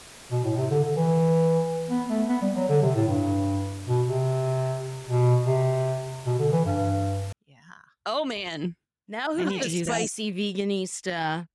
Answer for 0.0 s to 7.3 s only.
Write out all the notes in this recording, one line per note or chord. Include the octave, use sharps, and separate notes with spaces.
B2
A2
C3
D3
D3
E3
B3
A3
B3
G3
F#3
D3
C3
A2
G2
B2
C3
B2
C3
B2
D3
E3
G2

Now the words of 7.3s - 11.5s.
yeah. Oh man, Now need who's the do that. spicy veganista?